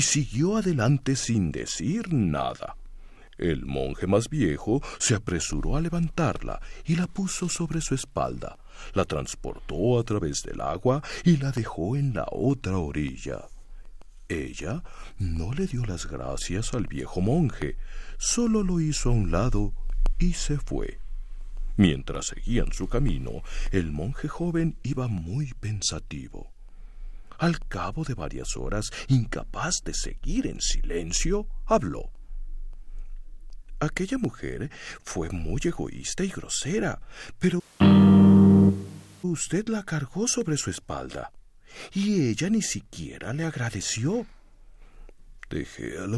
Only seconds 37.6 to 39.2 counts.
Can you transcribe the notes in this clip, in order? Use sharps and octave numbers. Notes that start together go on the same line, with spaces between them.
G2 D#3 G3